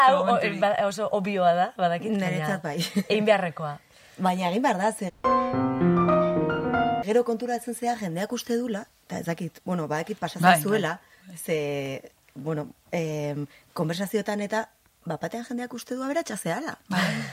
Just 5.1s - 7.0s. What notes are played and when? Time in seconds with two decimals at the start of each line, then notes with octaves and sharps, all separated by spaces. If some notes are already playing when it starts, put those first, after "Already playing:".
5.24 B3 C5 C6
5.53 C3
5.81 F3
5.97 D6
6.08 D#4 D#5 D#6
6.36 D#3
6.50 F6
6.64 B3
6.74 F5 F6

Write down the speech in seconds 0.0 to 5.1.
hau momenturik. ba- oso obioa da, badakit. Niretzat bai. Egin beharrekoa. Baina egin behar da, ze